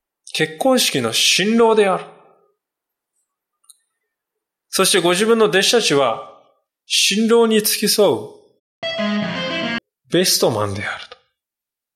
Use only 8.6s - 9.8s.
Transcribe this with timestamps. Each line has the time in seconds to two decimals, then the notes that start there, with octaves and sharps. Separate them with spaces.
8.83 E5
8.99 G#3
9.22 F2
9.35 C5
9.50 E4
9.63 A#3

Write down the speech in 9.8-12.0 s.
ベストマンである